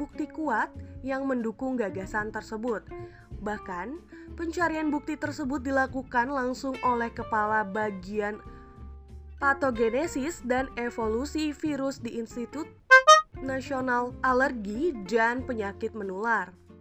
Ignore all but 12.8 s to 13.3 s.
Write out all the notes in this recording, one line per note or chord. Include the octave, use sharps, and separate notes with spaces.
C5
D#5